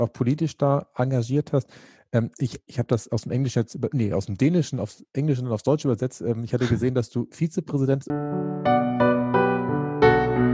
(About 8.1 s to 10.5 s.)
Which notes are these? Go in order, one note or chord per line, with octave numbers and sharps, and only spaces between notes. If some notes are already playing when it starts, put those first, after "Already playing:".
Already playing: D3
F#3
B2 D5 F#5
B2 B4 D5
F#3 G4 B4
D3
B1 F#4 A4
B2